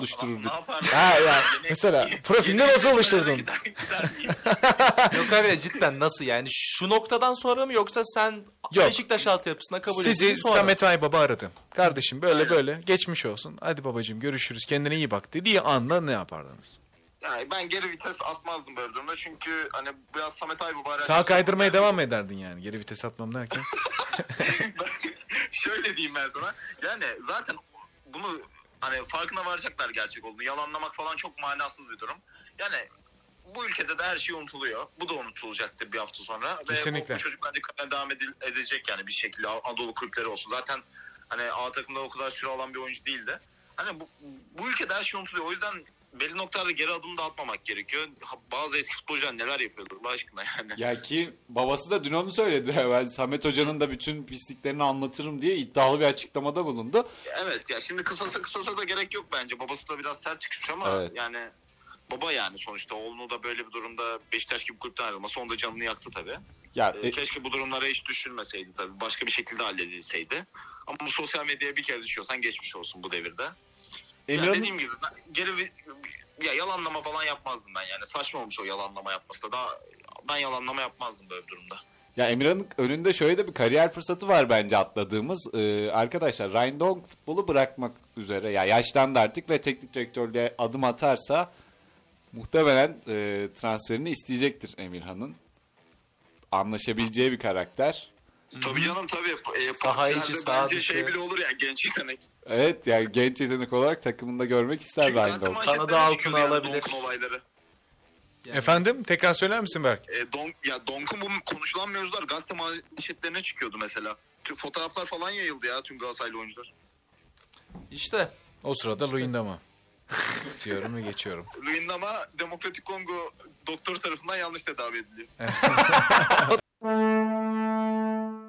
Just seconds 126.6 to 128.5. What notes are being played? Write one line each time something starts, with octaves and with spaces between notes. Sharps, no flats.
A3
A3